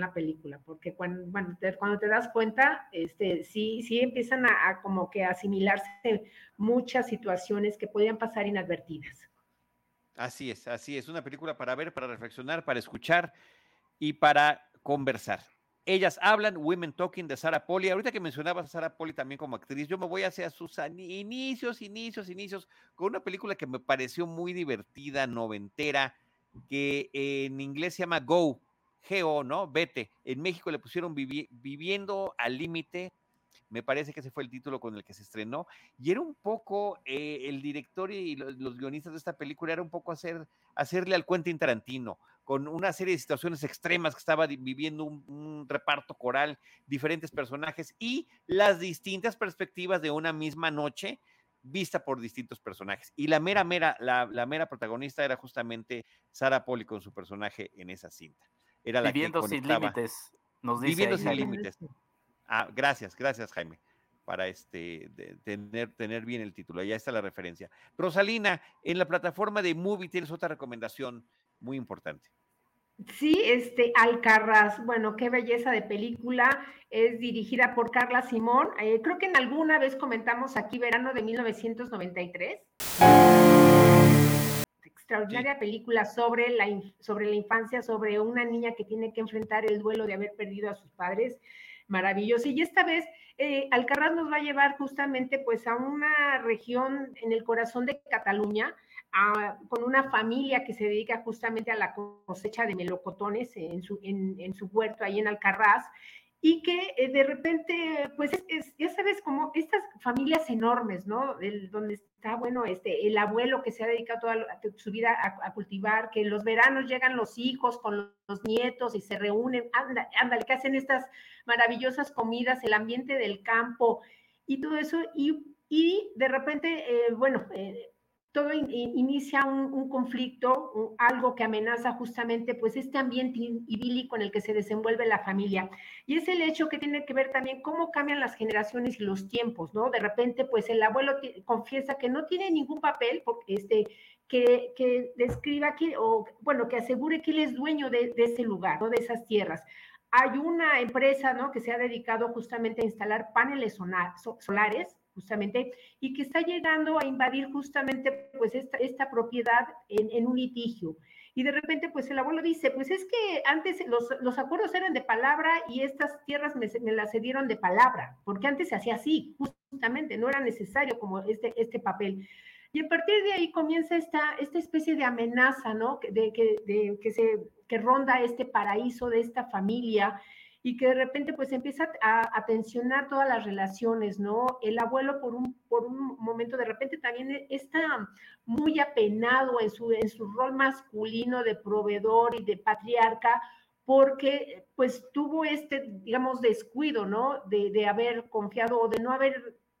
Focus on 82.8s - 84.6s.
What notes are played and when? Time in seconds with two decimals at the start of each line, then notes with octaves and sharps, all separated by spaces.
83.01 A2 D3 F3 F#5 G#5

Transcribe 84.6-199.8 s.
extraordinaria película sobre la, sobre la infancia, sobre una niña que tiene que enfrentar el duelo de haber perdido a sus padres. Maravilloso. Y esta vez eh, Alcarraz nos va a llevar justamente pues a una región en el corazón de Cataluña, con una familia que se dedica justamente a la cosecha de melocotones en su, en, su huerto ahí en Alcarraz, y que eh, de repente, pues es, ya sabes, como estas familias enormes, ¿no? donde está, bueno, este, el abuelo que se ha dedicado toda su vida a, cultivar, que en los veranos llegan los hijos con los nietos y se reúnen, ándale, anda, que hacen estas maravillosas comidas, el ambiente del campo y todo eso, y, y de repente, eh, bueno, eh, todo inicia un, conflicto, algo que amenaza justamente pues este ambiente idílico en el que se desenvuelve la familia. Y es el hecho que tiene que ver también cómo cambian las generaciones y los tiempos, ¿no? De repente pues el abuelo confiesa que no tiene ningún papel, porque este, que, que describa que, o bueno, que asegure que él es dueño de, ese lugar, ¿no? De esas tierras hay una empresa, ¿no? Que se ha dedicado justamente a instalar paneles solares, justamente, y que está llegando a invadir justamente, pues, esta, esta propiedad en, un litigio. Y de repente, pues el abuelo dice, pues es que antes los, los acuerdos eran de palabra y estas tierras me, me, las cedieron de palabra, porque antes se hacía así, justamente, no era necesario como este, este papel. Y a partir de ahí comienza esta, esta especie de amenaza, ¿no? De, de, de que se que ronda este paraíso de esta familia y que de repente pues empieza a, tensionar todas las relaciones, ¿no? El abuelo por un, por un momento de repente también está muy apenado en su, en su rol masculino de proveedor y de patriarca, porque pues tuvo este, digamos, descuido, ¿no? De, de haber confiado o de no haber